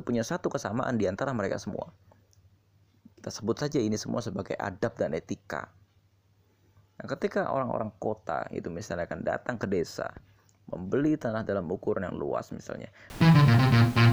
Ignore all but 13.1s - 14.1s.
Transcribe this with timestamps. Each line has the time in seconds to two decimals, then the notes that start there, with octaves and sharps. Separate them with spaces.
13.21 E3
13.35 D3
13.47 A#2
13.59 C3
13.72 A#2
13.96 A#2